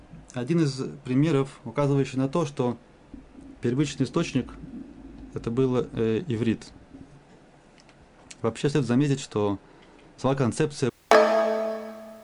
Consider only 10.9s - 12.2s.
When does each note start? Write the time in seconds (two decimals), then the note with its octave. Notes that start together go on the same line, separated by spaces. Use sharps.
11.11 A3 E4 D#5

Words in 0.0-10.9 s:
один из примеров, указывающий на то, что первичный источник это был э, иврит. Вообще следует заметить, что сама концепция